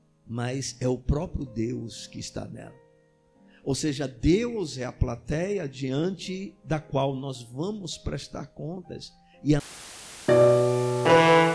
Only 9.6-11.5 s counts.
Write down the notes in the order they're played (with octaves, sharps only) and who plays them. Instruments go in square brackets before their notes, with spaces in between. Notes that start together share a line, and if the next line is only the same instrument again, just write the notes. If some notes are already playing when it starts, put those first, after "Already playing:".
[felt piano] B2 D5
[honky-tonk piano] D3 B4 [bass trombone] E3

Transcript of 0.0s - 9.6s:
mas é o próprio Deus que está nela. Ou seja, Deus é a plateia diante da qual nós vamos prestar contas, e a